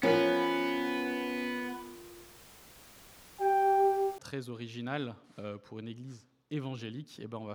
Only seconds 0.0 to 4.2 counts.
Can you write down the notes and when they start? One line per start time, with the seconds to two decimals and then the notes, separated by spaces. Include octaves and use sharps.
0.03 F3 B3 C#4 A#4 B4
3.40 G4 G5